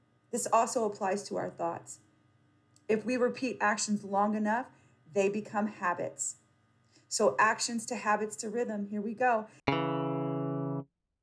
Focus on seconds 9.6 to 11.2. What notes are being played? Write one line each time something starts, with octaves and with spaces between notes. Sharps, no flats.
C#3 E3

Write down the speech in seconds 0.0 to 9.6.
This also applies to our thoughts. If we repeat actions long enough, they become habits. So, actions to habits to rhythm, here we go.